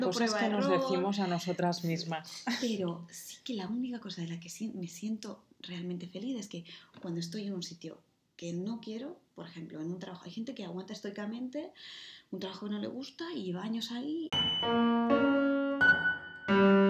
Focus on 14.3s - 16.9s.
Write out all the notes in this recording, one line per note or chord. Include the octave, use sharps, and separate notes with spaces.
F#7
A#3
C#4
F#6
G3